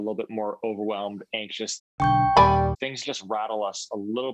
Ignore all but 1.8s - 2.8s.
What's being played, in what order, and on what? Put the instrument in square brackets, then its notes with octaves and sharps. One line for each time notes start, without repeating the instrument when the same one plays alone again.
[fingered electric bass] B1 D3 [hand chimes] G5 C#6 G6
[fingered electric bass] D#2 A#2 [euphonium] G3 [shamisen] D5 G#5 B5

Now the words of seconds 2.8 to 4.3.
Things just rattle us a little